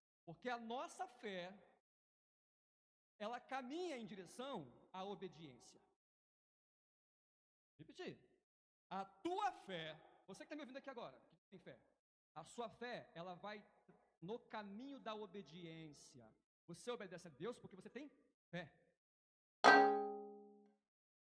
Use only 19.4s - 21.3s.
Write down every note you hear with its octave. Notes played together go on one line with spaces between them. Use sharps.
G#3 C#4 G4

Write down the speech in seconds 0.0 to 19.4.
Porque a nossa fé ela caminha em direção à obediência. Repetir. A tua fé, você que está me ouvindo aqui agora, que tem fé, a sua fé, ela vai no caminho da obediência. Você obedece a Deus porque você tem fé.